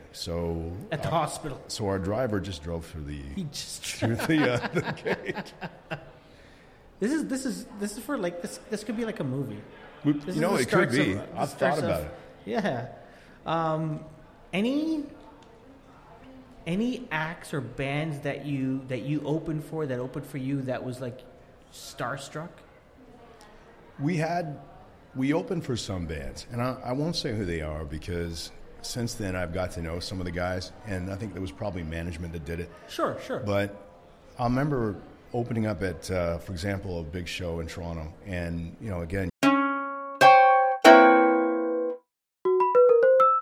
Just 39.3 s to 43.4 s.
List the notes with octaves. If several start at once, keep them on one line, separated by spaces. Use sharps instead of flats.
C#4
C5 C#5 G5
A#3 C4 E4 B4 C#5 G5
F#4
B5
B4
A#4
C5
E6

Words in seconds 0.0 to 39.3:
So At the hospital. so our driver just drove through the He just through the, uh, the gate. This is this is this is for like this this could be like a movie. We- This you know, it could be. of- I've thought about of- it. Yeah. Um, any any acts or bands that you that you opened for that opened for you that was like starstruck? We had we opened for some bands, and I, I won't say who they are because since then I've got to know some of the guys, and I think there was probably management that did it. Sure, sure. But I remember opening up at, uh, for example, a big show in Toronto, and you know, again,